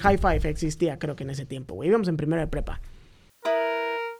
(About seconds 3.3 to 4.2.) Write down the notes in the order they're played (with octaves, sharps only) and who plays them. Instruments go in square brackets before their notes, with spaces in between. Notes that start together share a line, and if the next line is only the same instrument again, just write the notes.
[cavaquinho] E4 B4 D#6 [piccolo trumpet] A#4